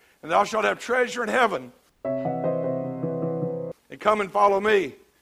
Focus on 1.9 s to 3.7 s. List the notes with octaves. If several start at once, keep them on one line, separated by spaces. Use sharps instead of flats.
C3 C#5 E5
E3 D#5 F#5
E3 C5 D#5
C3 C5
C3
E3
E3
E3